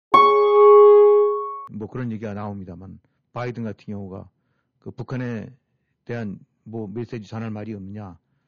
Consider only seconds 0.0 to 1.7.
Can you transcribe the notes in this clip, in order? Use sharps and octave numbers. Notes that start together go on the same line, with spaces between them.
G#4 C#6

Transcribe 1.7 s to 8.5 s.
뭐 그런 얘기가 나옵니다만 바이든 같은 경우가 그 북한에 대한 뭐 메시지 전할 말이 없느냐.